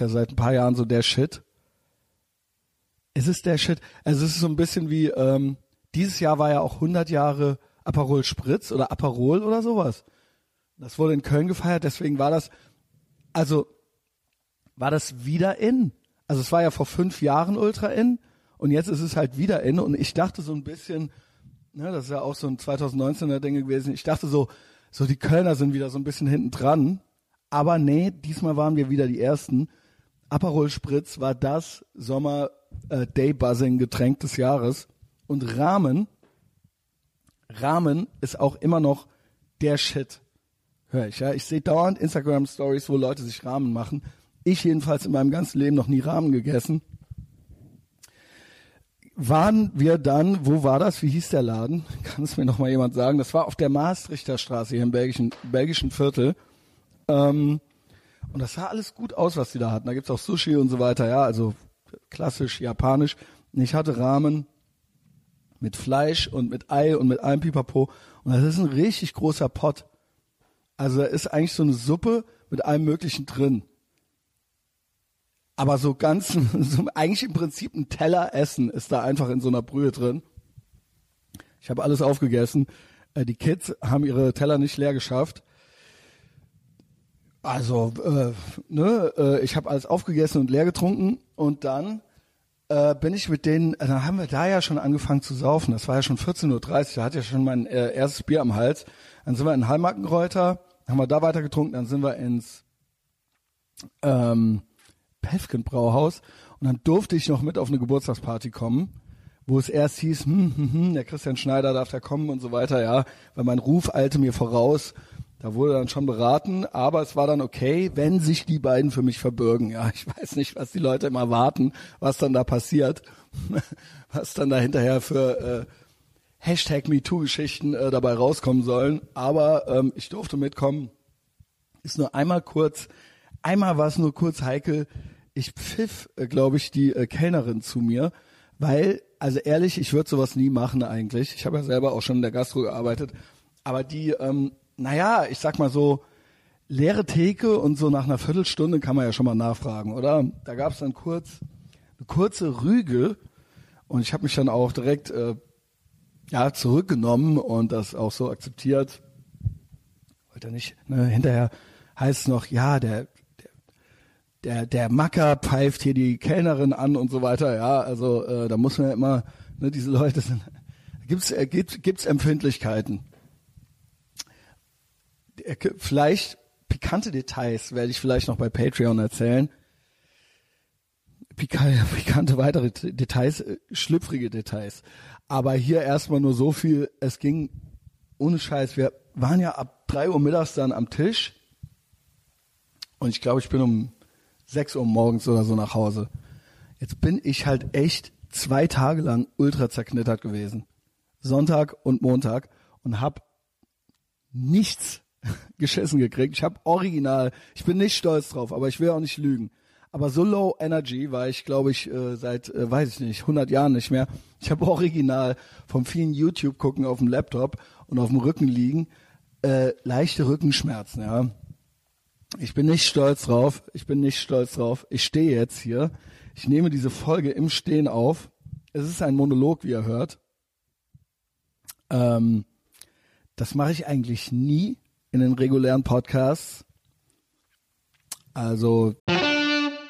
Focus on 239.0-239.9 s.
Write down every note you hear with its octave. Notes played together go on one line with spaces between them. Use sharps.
F3
F#4
D4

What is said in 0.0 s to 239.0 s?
ja seit ein paar Jahren so der Shit. Es ist der Shit. Also es ist so ein bisschen wie, ähm, dieses Jahr war ja auch 100 Jahre Aperol Spritz oder Aperol oder sowas. Das wurde in Köln gefeiert, deswegen war das, also war das wieder in. Also es war ja vor fünf Jahren Ultra in und jetzt ist es halt wieder in und ich dachte so ein bisschen, ne, das ist ja auch so ein 2019er Ding gewesen, ich dachte so, so die Kölner sind wieder so ein bisschen hinten dran, aber nee, diesmal waren wir wieder die Ersten. Aperol Spritz war das Sommer äh, Daybuzzing Getränk des Jahres und Rahmen, Rahmen ist auch immer noch der Shit höre ich. Ja, ich sehe dauernd Instagram Stories, wo Leute sich Rahmen machen. Ich jedenfalls in meinem ganzen Leben noch nie Rahmen gegessen. Waren wir dann, wo war das? Wie hieß der Laden? Kann es mir noch mal jemand sagen? Das war auf der Maastrichter Straße hier im belgischen, belgischen Viertel. Ähm, und das sah alles gut aus, was die da hatten. Da gibt's auch Sushi und so weiter, ja, also klassisch japanisch. Und ich hatte Rahmen mit Fleisch und mit Ei und mit allem Pipapo. Und das ist ein richtig großer Pott. Also da ist eigentlich so eine Suppe mit allem Möglichen drin. Aber so ganz, so eigentlich im Prinzip ein Teller Essen ist da einfach in so einer Brühe drin. Ich habe alles aufgegessen. Äh, die Kids haben ihre Teller nicht leer geschafft. Also, äh, ne, äh, ich habe alles aufgegessen und leer getrunken und dann äh, bin ich mit denen, äh, dann haben wir da ja schon angefangen zu saufen. Das war ja schon 14.30 Uhr, da hatte ja schon mein äh, erstes Bier am Hals. Dann sind wir in Heilmarkenreuter, haben wir da weiter getrunken, dann sind wir ins ähm, Pefken Brauhaus und dann durfte ich noch mit auf eine Geburtstagsparty kommen, wo es erst hieß, hm, hm, hm, der Christian Schneider darf da kommen und so weiter, ja, weil mein Ruf eilte mir voraus. Da wurde dann schon beraten, aber es war dann okay, wenn sich die beiden für mich verbürgen. Ja, ich weiß nicht, was die Leute immer warten, was dann da passiert, was dann da hinterher für äh, Hashtag MeToo-Geschichten äh, dabei rauskommen sollen. Aber ähm, ich durfte mitkommen. Ist nur einmal kurz, einmal war es nur kurz heikel. Ich pfiff, äh, glaube ich, die äh, Kellnerin zu mir, weil, also ehrlich, ich würde sowas nie machen eigentlich. Ich habe ja selber auch schon in der Gastro gearbeitet. Aber die, ähm, naja, ich sag mal so, leere Theke und so nach einer Viertelstunde kann man ja schon mal nachfragen, oder? Da gab es dann kurz eine kurze Rüge und ich habe mich dann auch direkt äh, ja, zurückgenommen und das auch so akzeptiert. Wollte nicht, ne, hinterher heißt es noch, ja, der, der, der, Macker pfeift hier die Kellnerin an und so weiter, ja, also äh, da muss man ja immer, ne, diese Leute sind, gibt's, äh, gibt, gibt's Empfindlichkeiten. äh, vielleicht pikante Details werde ich vielleicht noch bei Patreon erzählen. Pika- Pikante weitere Details, äh, schlüpfrige Details. Aber hier erstmal nur so viel, es ging ohne Scheiß, wir waren ja ab drei Uhr mittags dann am Tisch und ich glaube, ich bin um sechs Uhr morgens oder so nach Hause. Jetzt bin ich halt echt zwei Tage lang ultra zerknittert gewesen. Sonntag und Montag und hab nichts geschissen gekriegt. Ich habe original, ich bin nicht stolz drauf, aber ich will auch nicht lügen. Aber so low energy war ich, glaube ich, äh, seit, äh, weiß ich nicht, 100 Jahren nicht mehr. Ich habe original vom vielen YouTube gucken auf dem Laptop und auf dem Rücken liegen äh, leichte Rückenschmerzen. Ja, ich bin nicht stolz drauf. Ich bin nicht stolz drauf. Ich stehe jetzt hier. Ich nehme diese Folge im Stehen auf. Es ist ein Monolog, wie ihr hört. Ähm, das mache ich eigentlich nie in den regulären Podcasts. Also,